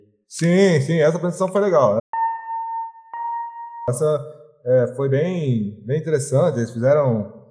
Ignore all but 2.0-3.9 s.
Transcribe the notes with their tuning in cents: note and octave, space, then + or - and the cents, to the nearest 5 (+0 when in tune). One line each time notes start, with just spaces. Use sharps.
A#5 -45
A#5 +5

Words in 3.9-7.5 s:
Essa é, foi bem, bem interessante. Eles fizeram